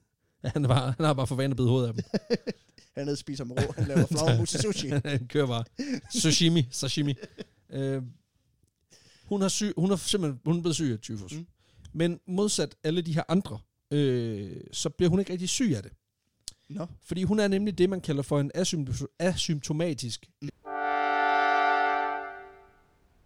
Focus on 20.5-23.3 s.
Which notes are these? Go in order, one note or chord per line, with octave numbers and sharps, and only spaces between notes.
D4 G4 A4 F5 F#5